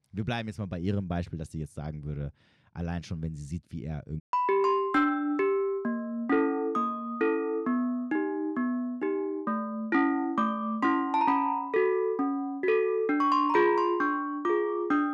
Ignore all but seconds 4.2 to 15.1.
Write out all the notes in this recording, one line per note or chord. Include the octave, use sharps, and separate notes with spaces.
B5
G4
C6
D4 E6
G4
A#3
C#4 E4 A4
A#3 D#6
C#4 E4 A4
B3
D#4 G4
B3
D#4 G4
A3
C#4 E4
A3 D6
C#4 E4 C6
A5
A#5
C#4 B5
F#4 A4
C#4
F#4 A4
D4
C#6
C6
A#5
F4 G#4 B5
C6
D4 C#6
F4 G#4 D6
D4 D#6